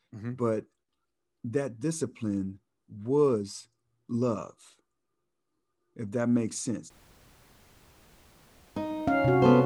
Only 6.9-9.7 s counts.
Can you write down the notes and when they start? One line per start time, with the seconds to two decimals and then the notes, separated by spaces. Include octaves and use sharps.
8.76 D#4
9.07 C#4 F5
9.24 C3 F#4
9.42 B3 A4 C5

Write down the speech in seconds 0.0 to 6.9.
mm-hmm. but that discipline was love if that makes sense.